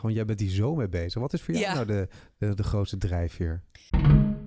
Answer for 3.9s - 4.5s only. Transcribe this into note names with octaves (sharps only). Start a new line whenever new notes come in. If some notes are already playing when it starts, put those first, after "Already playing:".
E3
D#3
D3
G#3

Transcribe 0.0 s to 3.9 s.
Want jij bent hier zo mee bezig. Wat is voor jou Ja. nou de, de, de grootste drijfveer?